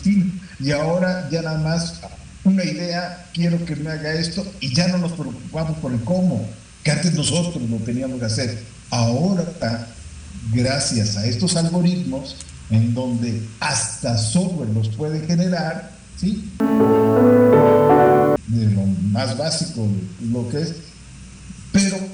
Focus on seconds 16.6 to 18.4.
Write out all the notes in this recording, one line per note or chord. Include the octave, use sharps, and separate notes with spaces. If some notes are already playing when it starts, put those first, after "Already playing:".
Already playing: A3 C#4
A2 A4
B3
D3 A4
D4 F#4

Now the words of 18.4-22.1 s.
de lo más básico, lo que es, pero